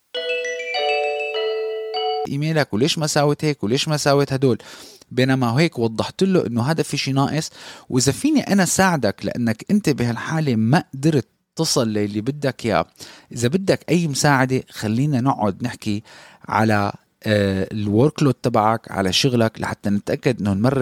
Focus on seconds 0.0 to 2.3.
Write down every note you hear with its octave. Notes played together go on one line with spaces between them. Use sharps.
B4 E5 F#7
E7
B6
D7
A4 D5 F#5 F#7
E7
E7
E7
A4 E5
A4 F#5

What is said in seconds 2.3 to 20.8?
ايميلك وليش ما ساويت هيك؟ وليش ما ساويت هدول؟ بينما هيك وضحت له إنه هذا في شي ناقص. وإذا فيني أنا ساعدك لأنك أنت بهالحالة ما قدرت تصل للي بدك إياه. إذا بدك أي مساعدة خلينا نقعد نحكي على ال workload تبعك على شغلك لحتى نتأكد إنه المرة